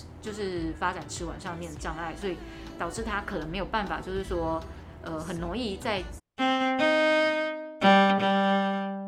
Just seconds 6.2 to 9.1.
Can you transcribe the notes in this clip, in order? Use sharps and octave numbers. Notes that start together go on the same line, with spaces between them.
C4
D#4
G3
G3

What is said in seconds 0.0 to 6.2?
就是发展迟缓上面的障碍，所以导致他可能没有办法，就是说呃，很容易在